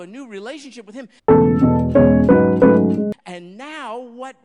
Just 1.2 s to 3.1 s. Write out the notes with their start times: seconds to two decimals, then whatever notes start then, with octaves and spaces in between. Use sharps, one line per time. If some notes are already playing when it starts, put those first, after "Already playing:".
1.28 E1 E2 C#3 E3 A3 A4
1.61 E1 E2 B2
1.95 E1 E2 B2 G#3 C#4 C#5
2.29 G#2 F#3 C#4 B4
2.62 G#2 F#3 A3 C#4 B4
2.97 G#3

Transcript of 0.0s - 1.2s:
a new relationship with him,